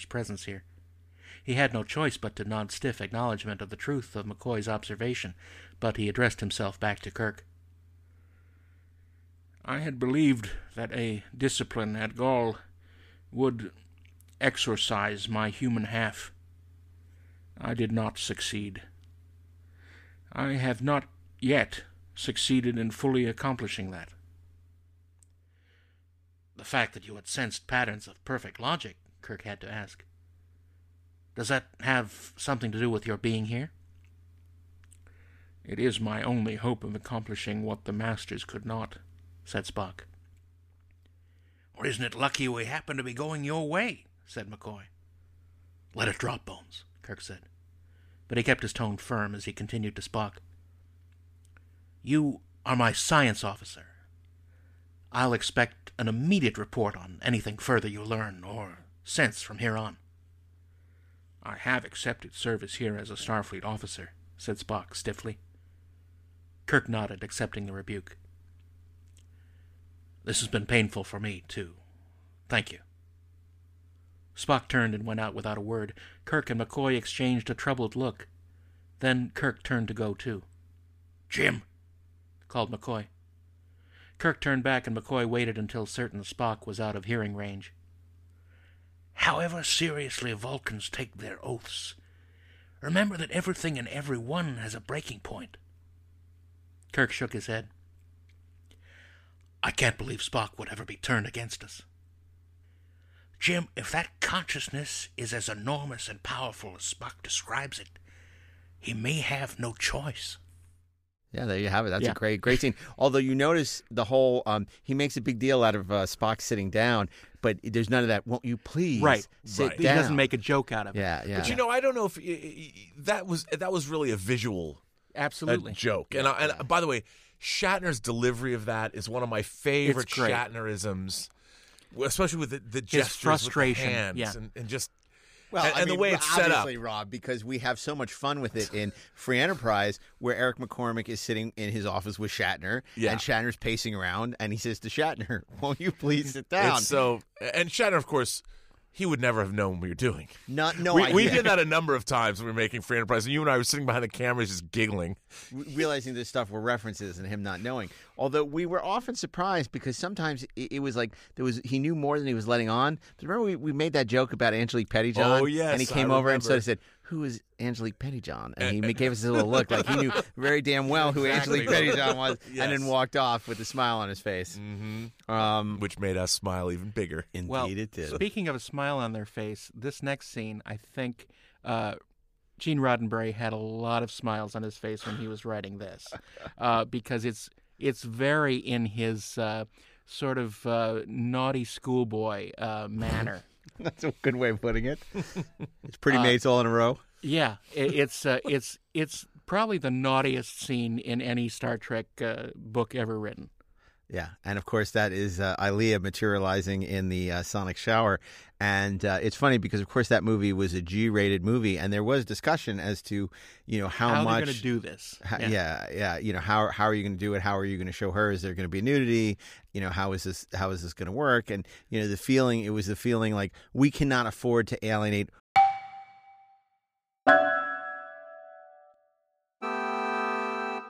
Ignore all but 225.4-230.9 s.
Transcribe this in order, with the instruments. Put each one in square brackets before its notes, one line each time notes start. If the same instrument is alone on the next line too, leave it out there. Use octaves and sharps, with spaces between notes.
[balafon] G5
[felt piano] D5 E5 F#5 E6 F#6 G#6
[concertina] A3 B3 G4 G5 E6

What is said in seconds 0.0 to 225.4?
presence here. He had no choice but to nod stiff acknowledgment of the truth of McCoy's observation, but he addressed himself back to Kirk. I had believed that a discipline at Gol would exorcise my human half. I did not succeed. I have not yet succeeded in fully accomplishing that. The fact that you had sensed patterns of perfect logic, Kirk had to ask. Does that have something to do with your being here? It is my only hope of accomplishing what the masters could not, said Spock. Or isn't it lucky we happen to be going your way? said McCoy. Let it drop, Bones, Kirk said. But he kept his tone firm as he continued to Spock. You are my science officer. I'll expect an immediate report on anything further you learn or sense from here on. I have accepted service here as a Starfleet officer, said Spock stiffly. Kirk nodded, accepting the rebuke. This has been painful for me, too. Thank you. Spock turned and went out without a word. Kirk and McCoy exchanged a troubled look. Then Kirk turned to go, too. Jim! called McCoy. Kirk turned back, and McCoy waited until certain Spock was out of hearing range. However seriously Vulcans take their oaths, remember that everything and everyone has a breaking point. Kirk shook his head. I can't believe Spock would ever be turned against us. Jim, if that consciousness is as enormous and powerful as Spock describes it, he may have no choice. Yeah, there you have it. That's Yeah. a great, great scene. Although you notice the whole, um, he makes a big deal out of uh, Spock sitting down, but there's none of that. Won't you please Right. sit Right. He doesn't make a joke out of it. Yeah, yeah. But you know, I don't know if y- y- that was that was really a visual Absolutely. a joke. And, I, and by the way, Shatner's delivery of that is one of my favorite. Shatnerisms, especially with the, the gestures, frustration, with the hands, yeah. and, and just Well, and, I and mean, the way it's set up. Rob, because we have so much fun with it in Free Enterprise, where Eric McCormack is sitting in his office with Shatner, Yeah. and Shatner's pacing around, and he says to Shatner, "Won't you please sit down?" It's so, and Shatner, of course, he would never have known what we were doing. Not no we, idea. we did that a number of times when we were making Free Enterprise, and you and I were sitting behind the cameras just giggling. re- realizing this stuff were references and him not knowing. Although we were often surprised because sometimes it, it was like there was he knew more than he was letting on. But remember we, we made that joke about Angelique Pettyjohn? Oh, yes, and he I came over and sort of said, "Who is Angelique Pettyjohn?" And he gave us a little look like he knew very damn well who Exactly. Angelique Pettyjohn was, and then walked off with a smile on his face. Mm-hmm. Um, which made us smile even bigger. indeed, Well, it did. speaking of a smile on their face, this next scene, I think uh, Gene Roddenberry had a lot of smiles on his face when he was writing this, uh, because it's it's very in his uh, sort of uh, naughty schoolboy uh, manner. That's a good way of putting it. It's pretty maids all in a row. Yeah, it, it's uh, it's it's probably the naughtiest scene in any Star Trek uh, book ever written. Yeah, and of course that is uh, Ilia materializing in the uh, sonic shower, and uh, it's funny because of course that movie was a G-rated movie, and there was discussion as to you know how, How, much going to do this? How, yeah. yeah, You know how how are you going to do it? How are you going to show her? Is there going to be nudity? You know how is this how is this going to work? And you know the feeling it was the feeling like we cannot afford to alienate